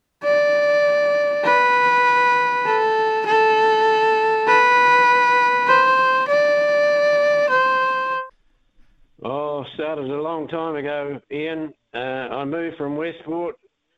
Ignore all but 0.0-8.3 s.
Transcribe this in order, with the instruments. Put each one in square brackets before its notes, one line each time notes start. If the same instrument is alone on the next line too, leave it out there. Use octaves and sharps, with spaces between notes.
[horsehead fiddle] D5
B4
A4
A4
B4
C5
D5
C5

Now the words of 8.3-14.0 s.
Oh, started a long time ago, Ian. I moved from Westport,